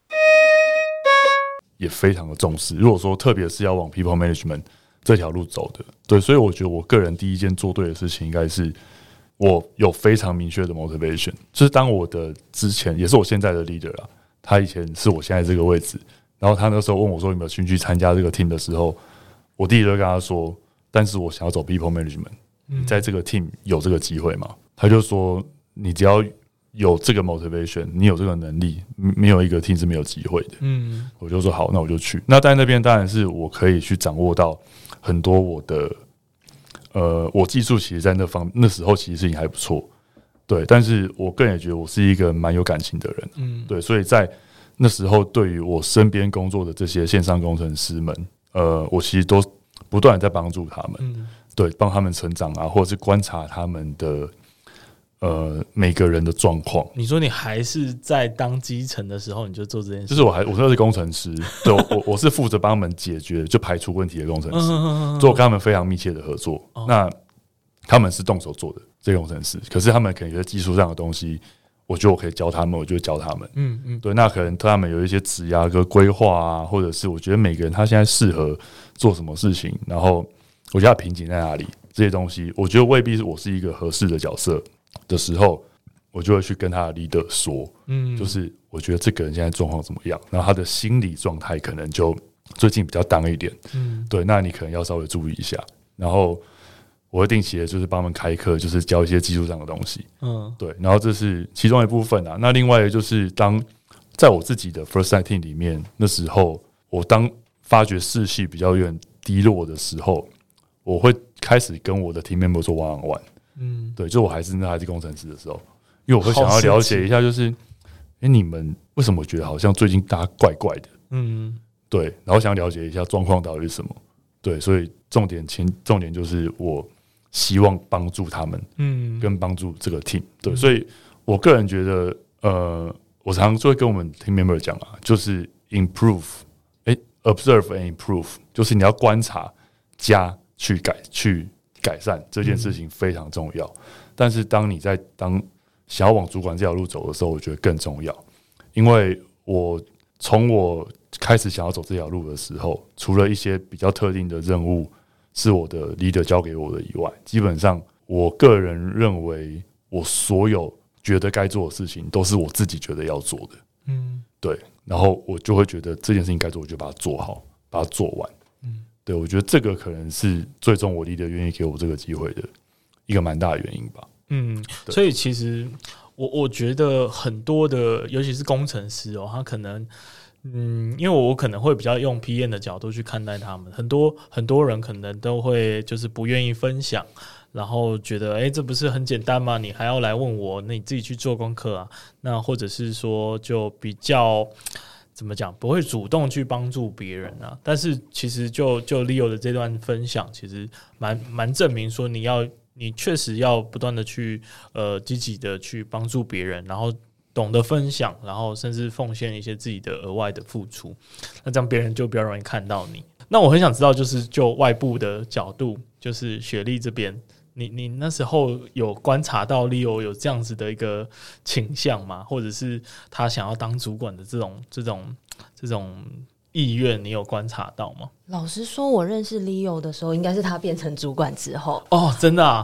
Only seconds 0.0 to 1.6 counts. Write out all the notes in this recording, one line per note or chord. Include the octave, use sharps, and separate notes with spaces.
D#5
C#5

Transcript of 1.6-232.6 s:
也非常的重视。如果说特别是要往 people management。这条路走的，对，所以我觉得我个人第一件做对的事情，应该是 我有非常明确的 motivation，就是当我的之前也是我现在的 leader 啊，他以前是我现在这个位置，然后他那时候问我说有没有兴趣参加这个 team 的时候，我第一个跟他说，但是我想要走 people management，你在这个 team 有这个机会吗？他就说，你只要 有这个 motivation，你有这个能力，没有一个 team 是没有机会的。嗯，我就说好，那我就去。那在那边当然是我可以去掌握到。很多我的，呃，我技术其实，在那方那时候其实事情还不错，对。但是我个人也觉得我是一个蛮有感情的人，嗯，对。所以在那时候，对于我身边工作的这些线上工程师们，呃，我其实都不断在帮助他们，嗯，对，帮他们成长啊，或者是观察他们的。呃，每个人的状况。你说你还是在当基层的时候，你就做这件事？就是我还我说是工程师， 对，我我是负责帮他们解决就排除问题的工程师，做跟他们非常密切的合作。那他们是动手做的这个工程师，可是他们可能有些技术上的东西，我觉得我可以教他们，我就教他们。嗯嗯，对，那可能他们有一些职涯跟规划啊，或者是我觉得每个人他现在适合做什么事情，然后我觉得他瓶颈在哪里，这些东西，我觉得未必是我是一个合适的角色。的时候，我就会去跟他的 leader 说，嗯，就是我觉得这个人现在状况怎么样，然后他的心理状态可能就 最近比较 down 一点，嗯，对，那你可能要稍微注意一下。然后我会定期的，就是帮他们开课，就是教一些技术上的东西，嗯，对。然后这是其中一部分啊。那另外就是当 在我自己的 first site team 里面，那时候 我当发觉士气比较有点低落的时候，我会开始跟我的 team member 做 one on one。嗯，对，就我还是那还是工程师的时候，因为我会想要了解一下，就是，哎，你们为什么觉得好像最近大家怪怪的？嗯，对，然后想了解一下状况到底是什么？对，所以重点前重点就是我 希望帮助他们，嗯，跟帮助这个 team。对，所以 我个人觉得，呃，我常常就会跟我们 team member 讲啊，就是 improve，哎，observe and improve，就是你要观察 加去改去。改善这件事情非常重要，但是当你在当想要往主管这条路走的时候，我觉得更重要。因为我从我开始想要走这条路的时候，除了一些比较特定的任务 是我的 leader 交给我的以外，基本上我个人认为，我所有觉得该做的事情都是我自己觉得要做的。嗯，对，然后我就会觉得这件事情该做，我就把它做好，把它做完。对，我觉得这个可能是最终我 leader 愿意给我这个机会的 一个蛮大的原因吧。嗯，所以其实我我觉得很多的，尤其是工程师哦，他可能，嗯，因为我可能会比较用 PM 的角度去看待他们，很多很多人可能都会就是不愿意分享，然后觉得，哎，这不是很简单吗？你还要来问我？那你自己去做功课啊？那或者是说，就比较。怎么讲？不会主动去帮助别人啊。但是其实就就 Leo 的这段分享，其实 蛮蛮证明说，你要你确实要不断的去呃积极的去帮助别人，然后懂得分享，然后甚至奉献一些自己的额外的付出，那这样别人就比较容易看到你。那我很想知道，就是就外部的角度，就是雪莉这边，你你那时候有观察到 Leo 有这样子的一个 倾向吗？或者是他想要当主管的这种这种这种意愿，你有观察到吗？老实说，我认识 Leo 的时候，应该是他变成主管之后哦，真的啊。